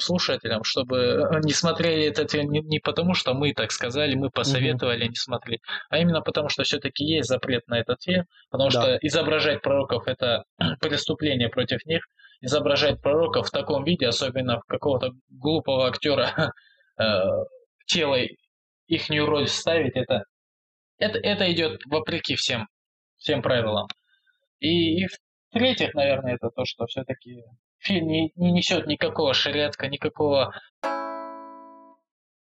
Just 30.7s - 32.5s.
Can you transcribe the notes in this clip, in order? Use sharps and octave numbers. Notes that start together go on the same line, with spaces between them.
A3 C#4 E4